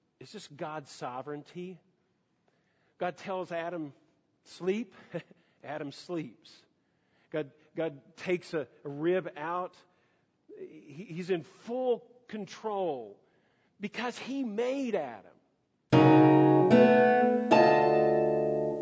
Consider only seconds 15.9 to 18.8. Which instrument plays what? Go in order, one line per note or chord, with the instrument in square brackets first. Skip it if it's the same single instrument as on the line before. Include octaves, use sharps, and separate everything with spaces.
[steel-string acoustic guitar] C#3 F#3 D#4 A#4
A3 B3
D2 F4 A4 D#5 A5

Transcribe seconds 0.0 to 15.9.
is just God's sovereignty. God tells Adam, sleep. Adam sleeps. God, God takes a, a rib out. He, he's in full control because he made Adam.